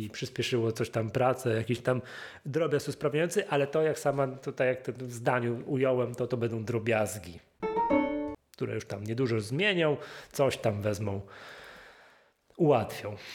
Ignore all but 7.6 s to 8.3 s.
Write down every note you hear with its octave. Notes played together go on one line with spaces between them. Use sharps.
A4
A#4
D4 A4 C#5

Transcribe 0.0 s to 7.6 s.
i przyspieszyło coś tam pracę, jakiś tam drobiazg usprawniający, ale to jak sama tutaj jak w zdaniu ująłem, to to będą drobiazgi,